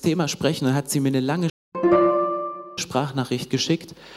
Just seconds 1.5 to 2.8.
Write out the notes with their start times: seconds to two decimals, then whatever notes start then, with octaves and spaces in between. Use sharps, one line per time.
1.75 C5
1.83 F4
1.92 D5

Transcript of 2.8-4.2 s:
Sprachnachricht geschickt